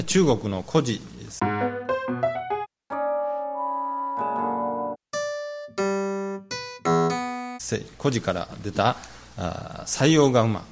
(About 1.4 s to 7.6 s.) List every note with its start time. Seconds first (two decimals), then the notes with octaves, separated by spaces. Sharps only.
1.42 G#2
1.61 B3
1.89 C5
2.08 B2
2.23 E5
2.35 F#5
2.50 G#4
2.90 C#4 D#4 D5
3.55 B5
4.17 A#2 G#3 A5
4.36 F#2 D3
5.13 D5
5.78 G3
6.51 B4
6.86 E2
7.10 B3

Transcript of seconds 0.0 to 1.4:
中国の古事